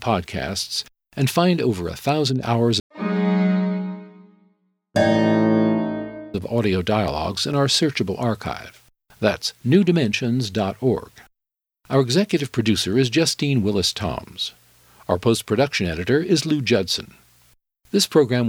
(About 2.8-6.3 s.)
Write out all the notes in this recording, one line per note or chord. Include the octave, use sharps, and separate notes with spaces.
F#3 G#3 D#4
A1 A2 D#4 D5 D#5 G5